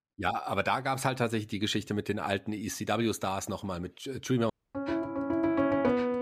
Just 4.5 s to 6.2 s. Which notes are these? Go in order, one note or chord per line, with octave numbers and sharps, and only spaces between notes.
C#4
E4
E4
C#4
E4
E4
C#4
C#4
B3